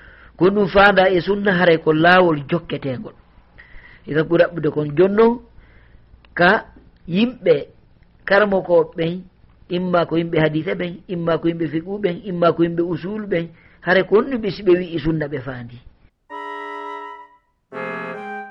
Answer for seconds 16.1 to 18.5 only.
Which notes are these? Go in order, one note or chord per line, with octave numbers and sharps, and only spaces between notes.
D4 G#4 E5 A#5 B5
C3 F3 A3 A#3 G#4
G#3 G5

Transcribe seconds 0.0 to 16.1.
ko ɗum faanda e sunna haray ko laawol jokketegol isan ɓuri aɓɓude kon jonnon ka yimɓe karmokoɓe ɓen imma ko yimɓe hadise ɓen imma ko yimɓe fiqu ɓen imma ko yimɓe usulu ɓen hare ko onnumi siɓe wi'i sunna ɓe faandi.